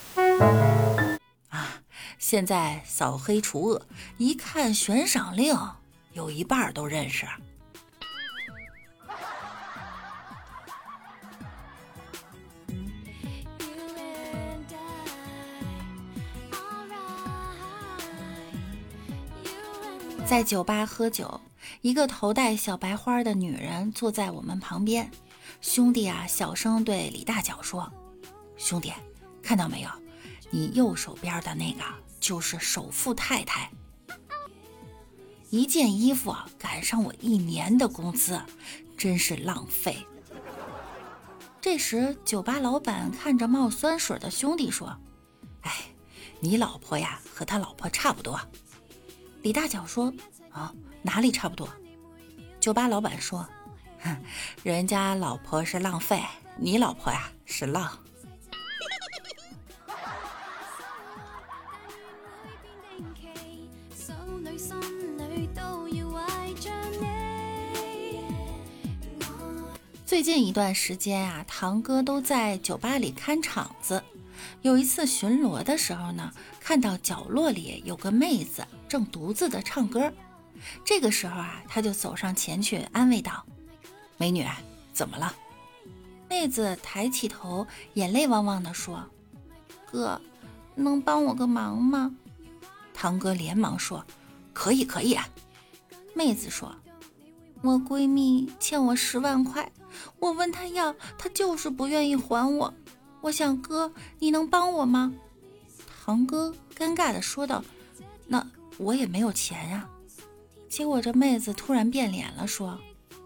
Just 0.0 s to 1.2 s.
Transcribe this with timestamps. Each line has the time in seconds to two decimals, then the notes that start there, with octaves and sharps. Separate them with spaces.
0.17 F#4
0.40 A2 G#3 A3 E5
0.60 C#3
0.98 G#2 A6